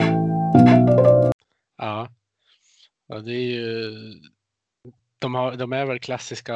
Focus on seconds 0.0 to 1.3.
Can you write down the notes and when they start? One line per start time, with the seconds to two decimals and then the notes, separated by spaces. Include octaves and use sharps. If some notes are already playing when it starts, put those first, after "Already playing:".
Already playing: A1 A2 E3 A3 G5
0.54 B1 B2 B3 F5
0.71 E5
0.87 D5
0.98 C5
1.05 D5